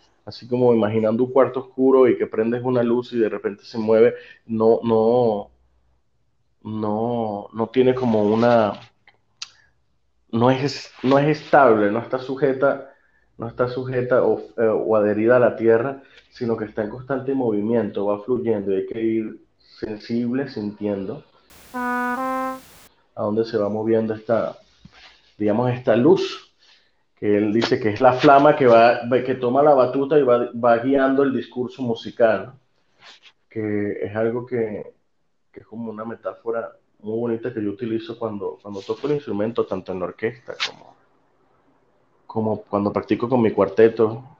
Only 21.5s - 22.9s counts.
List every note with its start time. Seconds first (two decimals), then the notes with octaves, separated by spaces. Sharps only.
21.75 B3
22.16 C4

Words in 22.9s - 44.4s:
a dónde se va moviendo esta, digamos, esta luz que él dice que es la flama que, va, que toma la batuta y va, va guiando el discurso musical, que es algo que, que, es como una metáfora muy bonita que yo utilizo cuando, cuando toco el instrumento, tanto en la orquesta como, como cuando practico con mi cuarteto,